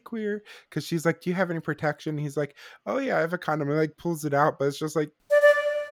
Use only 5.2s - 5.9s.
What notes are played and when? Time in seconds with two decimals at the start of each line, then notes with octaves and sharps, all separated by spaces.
5.31 D5
5.42 D5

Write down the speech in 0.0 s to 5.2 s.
queer because she's like do you have any protection he's like oh yeah i have a condom and like pulls it out but it's just like